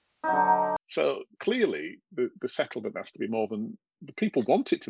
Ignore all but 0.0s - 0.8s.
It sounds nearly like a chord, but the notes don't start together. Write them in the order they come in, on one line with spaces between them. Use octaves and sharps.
D#4 F#3 D3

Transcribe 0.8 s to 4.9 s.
So clearly the, the settlement has to be more than the people want it to